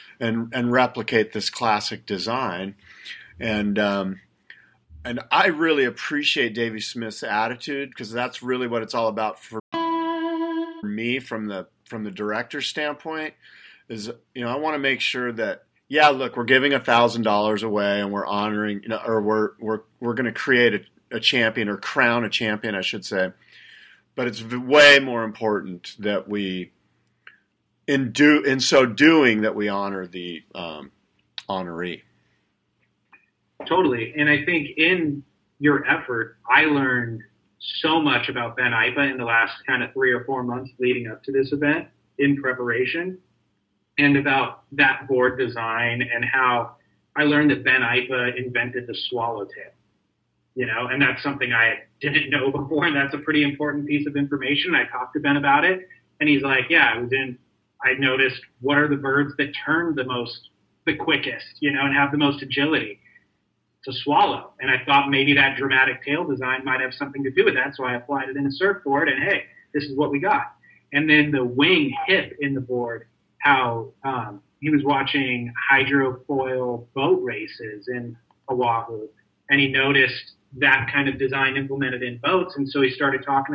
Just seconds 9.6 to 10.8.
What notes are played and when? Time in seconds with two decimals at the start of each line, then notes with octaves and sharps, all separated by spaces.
9.74 E4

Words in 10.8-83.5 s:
me from the from the director's standpoint. Is you know I want to make sure that yeah, look, we're giving a thousand dollars away and we're honoring, you know, or we're we're we're going to create a, a champion or crown a champion, I should say. But it's way more important that we, in do in so doing, that we honor the um, honoree. Totally. And I think in your effort, I learned so much about Ben Aipa in the last kind of three or four months leading up to this event in preparation and about that board design and how I learned that Ben Aipa invented the swallowtail. You know, and that's something I didn't know before, and that's a pretty important piece of information. I talked to Ben about it, and he's like, "Yeah, I was in. I noticed what are the birds that turn the most, the quickest, you know, and have the most agility to swallow. And I thought maybe that dramatic tail design might have something to do with that. So I applied it in a surfboard and hey, this is what we got. And then the wing hip in the board, how um, he was watching hydrofoil boat races in Oahu, and he noticed that kind of design implemented in boats, and so he started talking